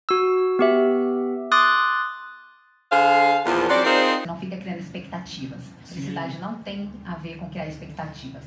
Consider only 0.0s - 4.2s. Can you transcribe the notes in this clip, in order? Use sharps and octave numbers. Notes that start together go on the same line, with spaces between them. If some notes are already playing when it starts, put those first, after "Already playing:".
F#4 E6
B3 G4 E5
C6 D6 D#6 F#6 A6
D3 G#4 C5 F5
E2 A#2 F3
F#3 C4 C#4 C5 D5
C4 D#4 F4 G#4 A#4 C5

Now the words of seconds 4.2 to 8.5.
não fica criando expectativas. Sim. Felicidade não tem a ver com criar expectativas.